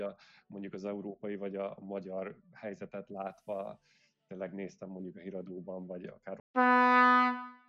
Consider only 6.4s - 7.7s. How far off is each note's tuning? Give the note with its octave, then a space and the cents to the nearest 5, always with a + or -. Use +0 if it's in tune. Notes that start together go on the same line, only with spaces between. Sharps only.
B3 +15